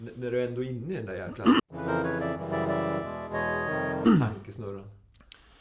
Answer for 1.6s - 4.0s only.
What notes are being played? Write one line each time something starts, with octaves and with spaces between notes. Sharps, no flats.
F2 C#3 E3
B4
A#4 C5
B4 C#5
D5 E5
F#2 C#3 E3 G3
D5 E5
D5 E5
E2 B2 G#3
C#5 D#5
F2 C3 D#3 G3